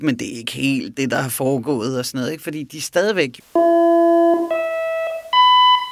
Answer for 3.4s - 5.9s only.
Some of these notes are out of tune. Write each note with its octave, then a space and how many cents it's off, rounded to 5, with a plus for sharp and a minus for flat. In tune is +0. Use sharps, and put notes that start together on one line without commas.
E4 +40
E5 -15
B5 +20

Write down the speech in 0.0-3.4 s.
men det er ikke helt det, der har foregået og sådan noget, ikke? fordi de stadigvæk